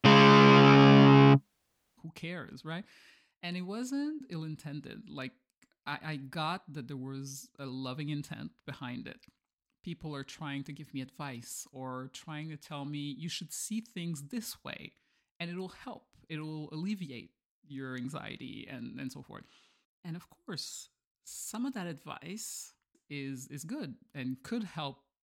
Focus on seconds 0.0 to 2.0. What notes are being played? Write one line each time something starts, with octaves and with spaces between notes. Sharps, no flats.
C#3 G#3